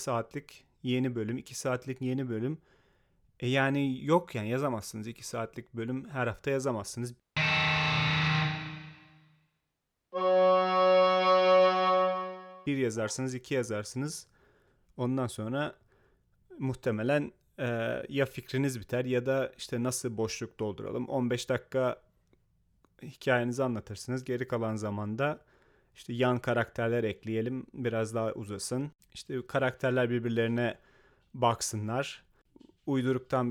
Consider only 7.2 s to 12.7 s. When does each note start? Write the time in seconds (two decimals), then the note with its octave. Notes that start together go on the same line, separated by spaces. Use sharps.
7.37 D#3 A4
10.15 F#3 C#5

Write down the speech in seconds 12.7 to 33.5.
Bir yazarsınız, iki yazarsınız. Ondan sonra muhtemelen e, ya fikriniz biter ya da işte nasıl boşluk dolduralım. 15 dakika hikayenizi anlatırsınız. Geri kalan zamanda işte yan karakterler ekleyelim biraz daha uzasın. İşte karakterler birbirlerine baksınlar. Uyduruktan